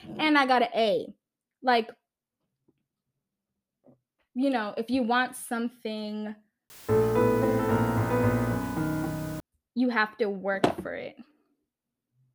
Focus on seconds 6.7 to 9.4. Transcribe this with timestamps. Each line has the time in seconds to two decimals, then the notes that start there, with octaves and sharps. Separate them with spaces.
6.88 A#1 A3 A4
7.15 A2 B3 B4
7.42 A2 C4 C5
7.59 A4
7.69 A#1 A#3 A#4
7.97 A#1
8.10 B3 B4
8.23 A#1
8.51 F#2
8.77 D#3
9.04 D#3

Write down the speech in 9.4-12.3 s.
you have to work for it.